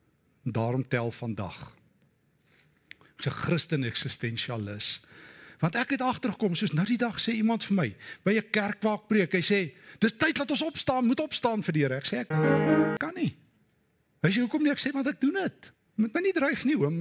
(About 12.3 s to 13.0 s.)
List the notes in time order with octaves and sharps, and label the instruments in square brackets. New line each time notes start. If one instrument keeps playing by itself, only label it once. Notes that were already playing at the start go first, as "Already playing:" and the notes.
Already playing: [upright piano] D#3
[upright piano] G#3 [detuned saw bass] C#4
[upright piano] G#3 [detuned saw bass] D#4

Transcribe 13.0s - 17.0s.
kan nie." Weet jy hoekom nie? Ek sê, "Want ek doen dit." Moet my nie dreig nie, oom.